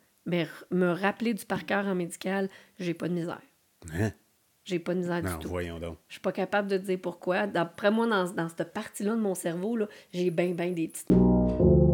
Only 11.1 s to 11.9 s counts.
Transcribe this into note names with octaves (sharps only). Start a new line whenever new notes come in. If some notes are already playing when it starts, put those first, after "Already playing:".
Already playing: B1 B2 B3 D#4 G4
D2 C3 F3 C4